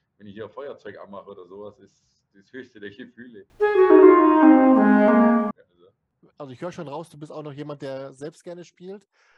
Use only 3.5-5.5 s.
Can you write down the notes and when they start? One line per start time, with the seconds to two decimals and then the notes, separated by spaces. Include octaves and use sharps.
3.60 G#4
3.76 F#4
3.90 D#4
3.98 F#4
4.02 F4
4.19 D#4
4.42 C4
4.74 A#3
4.77 G#3
5.07 A#3